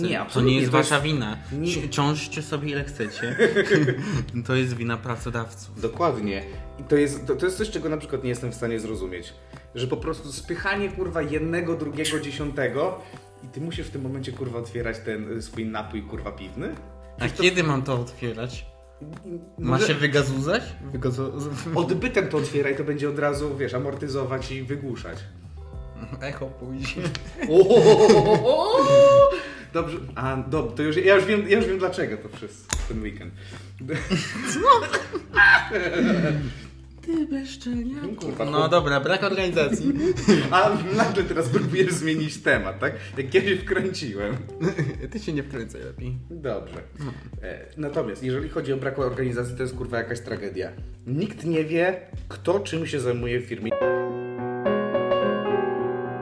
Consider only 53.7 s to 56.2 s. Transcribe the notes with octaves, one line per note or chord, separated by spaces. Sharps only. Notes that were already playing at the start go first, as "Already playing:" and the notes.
C#5
B2 C5
B2
B2
G#3 C#5
B2 C#5
C#5
G#3 C5
G#4
B2 G4
B2
B2